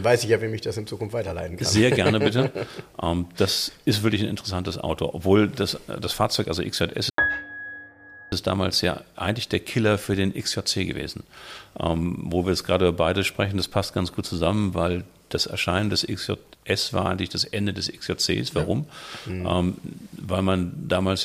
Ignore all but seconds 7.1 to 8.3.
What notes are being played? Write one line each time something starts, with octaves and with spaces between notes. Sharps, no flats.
G#6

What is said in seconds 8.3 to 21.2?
ist damals ja eigentlich der Killer für den XJC gewesen. Ähm, wo wir jetzt gerade beide sprechen, das passt ganz gut zusammen, weil das Erscheinen des XJS war eigentlich das Ende des XJCs. Warum? Ja. Mhm. Ähm, weil man damals